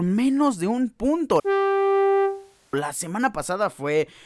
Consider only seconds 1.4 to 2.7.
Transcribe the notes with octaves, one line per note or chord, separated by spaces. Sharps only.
G4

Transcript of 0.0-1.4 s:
menos de un punto.